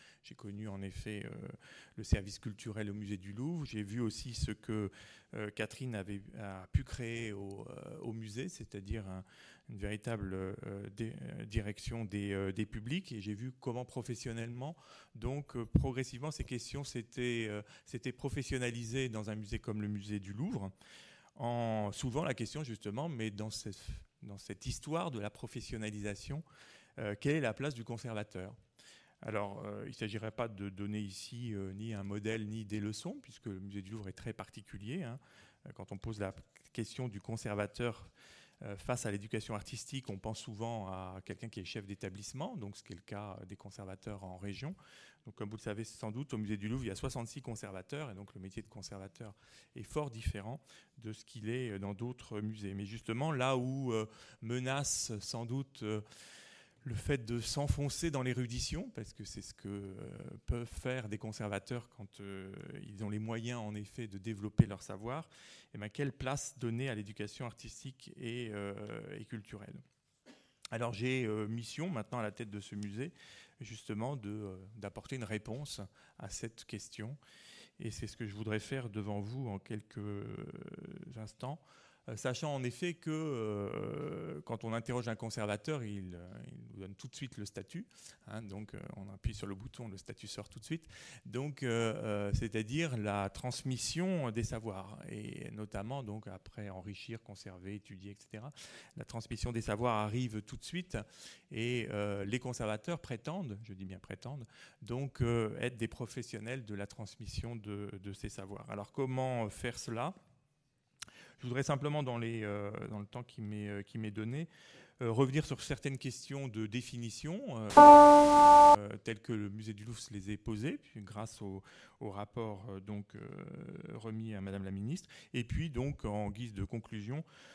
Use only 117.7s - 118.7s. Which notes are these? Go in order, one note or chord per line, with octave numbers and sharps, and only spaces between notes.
D4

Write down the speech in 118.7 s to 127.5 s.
telles que le musée du Louvre les ait posées, grâce au, rapport donc, remis à Madame la Ministre, et puis donc, en guise de conclusion,